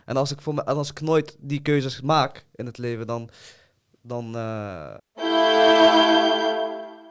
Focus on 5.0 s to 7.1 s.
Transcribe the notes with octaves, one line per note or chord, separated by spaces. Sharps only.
A3 E4 G4 F5 G6